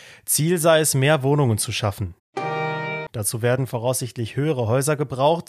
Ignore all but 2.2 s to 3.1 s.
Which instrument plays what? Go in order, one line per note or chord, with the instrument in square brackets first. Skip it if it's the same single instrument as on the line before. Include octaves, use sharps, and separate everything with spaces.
[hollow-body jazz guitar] C2 G4 [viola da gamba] D#3 A#4